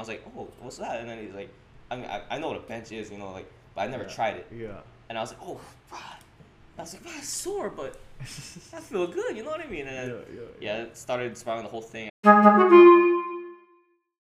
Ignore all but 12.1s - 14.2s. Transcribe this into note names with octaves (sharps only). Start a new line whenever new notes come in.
G#3
G#3
F#4
F4